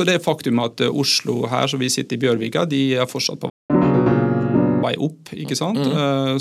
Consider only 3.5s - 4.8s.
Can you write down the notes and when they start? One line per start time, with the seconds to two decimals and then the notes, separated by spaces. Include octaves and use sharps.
3.70 D3 F#3 B3 D4
3.82 C#3
3.94 B2
4.06 A#2 C#3
4.54 F#3 B3 D4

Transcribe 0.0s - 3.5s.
og Det faktum at Oslo her, som vi sitter i Bjørvika, de er fortsatt på